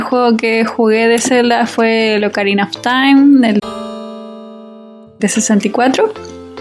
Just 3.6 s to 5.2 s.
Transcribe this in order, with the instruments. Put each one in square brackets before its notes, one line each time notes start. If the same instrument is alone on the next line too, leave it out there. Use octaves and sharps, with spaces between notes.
[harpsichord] G3 A3 G#4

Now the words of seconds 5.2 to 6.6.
de 64.